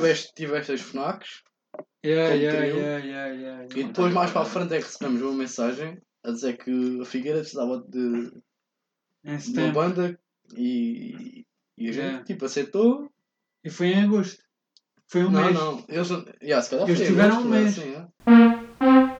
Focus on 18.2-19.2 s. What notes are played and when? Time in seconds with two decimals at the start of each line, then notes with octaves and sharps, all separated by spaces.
18.27 A#3
18.81 C4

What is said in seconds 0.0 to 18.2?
tiveste, tiveste as FNACs. Yeah, yeah, yeah, yeah, yeah, E depois mais para a frente é que recebemos uma mensagem a dizer que a Figueira precisava de, Em de uma banda e, e a gente Yeah. tipo aceitou. E foi em agosto. Foi um não, mês. não, eles yeah, se calhar Eles foi em tiveram agosto, um mês. assim, é.